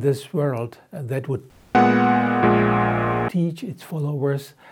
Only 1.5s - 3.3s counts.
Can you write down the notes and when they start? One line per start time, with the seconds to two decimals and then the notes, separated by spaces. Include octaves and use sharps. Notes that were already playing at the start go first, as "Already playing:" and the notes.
1.75 A#2 G#3 B3 F#5
2.43 A#1 A#2 G#3